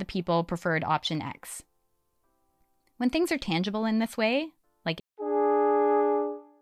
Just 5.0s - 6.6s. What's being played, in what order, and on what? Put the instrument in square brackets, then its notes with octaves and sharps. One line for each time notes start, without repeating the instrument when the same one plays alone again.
[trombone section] D4 G#4